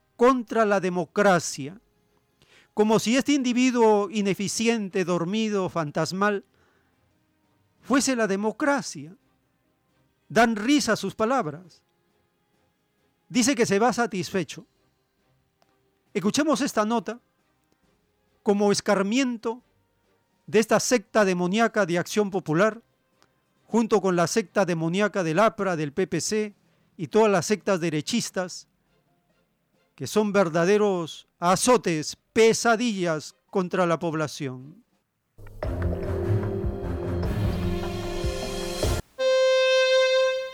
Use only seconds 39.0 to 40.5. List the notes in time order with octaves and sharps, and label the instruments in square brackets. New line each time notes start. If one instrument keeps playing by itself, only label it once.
[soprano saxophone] C5